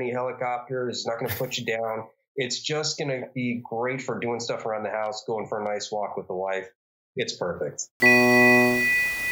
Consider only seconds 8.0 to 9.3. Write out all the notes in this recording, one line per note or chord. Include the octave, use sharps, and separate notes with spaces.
B2 B6 D#7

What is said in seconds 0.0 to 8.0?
any helicopters. It's not going to put you down. It's just going to be great for doing stuff around the house, going for a nice walk with the wife. It's perfect.